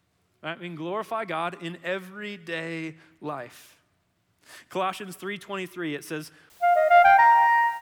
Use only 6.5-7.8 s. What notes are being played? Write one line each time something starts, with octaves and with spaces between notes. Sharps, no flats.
F5
D#5
F5
G5
A#5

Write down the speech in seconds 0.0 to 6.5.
Right? We can glorify God in everyday life. Colossians 3:23 it says,